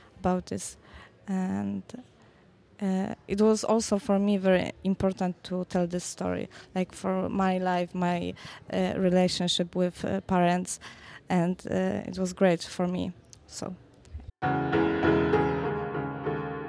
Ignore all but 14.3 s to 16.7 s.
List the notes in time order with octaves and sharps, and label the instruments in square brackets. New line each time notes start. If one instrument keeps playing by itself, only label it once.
[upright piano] F#1 E2 C#3 E3 G#3 F#4
F#1 E2 C#3 E3 G#3
E1 E2 C#3 G#3 E4
E1 E2 C#3 G#3 G#4
D#2 C#3 G#3
D#2 C#3 G#3
D#2 C#3 G#3 A4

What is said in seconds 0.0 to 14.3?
about this. And uh, it was also for me very important to tell this story like for my life my uh, relationship with uh, parents and uh, it was great for me. So.